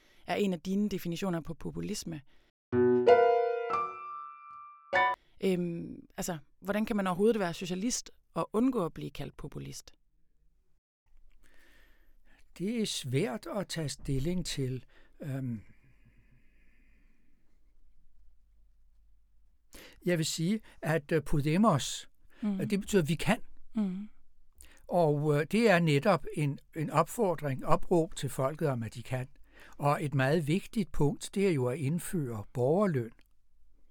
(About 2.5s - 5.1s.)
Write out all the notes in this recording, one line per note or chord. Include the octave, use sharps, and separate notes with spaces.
B2
A#4 B4 F5
D6 E6
C#5 F#5 B5 A6 C#7